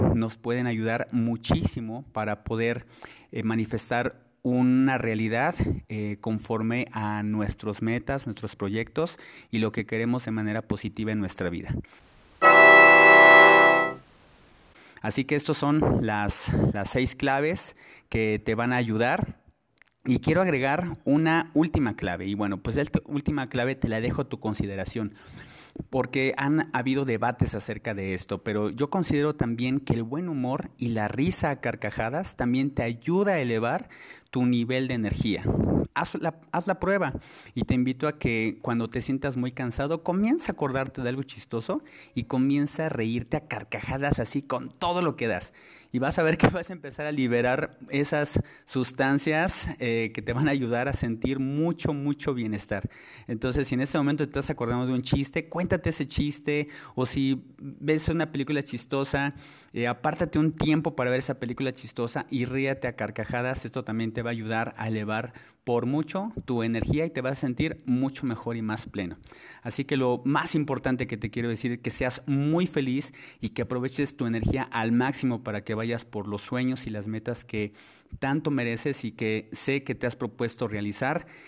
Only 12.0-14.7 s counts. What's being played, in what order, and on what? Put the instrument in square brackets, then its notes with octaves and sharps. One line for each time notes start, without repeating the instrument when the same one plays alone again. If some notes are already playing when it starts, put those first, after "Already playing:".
[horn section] C3 E3 G3 F#4 E5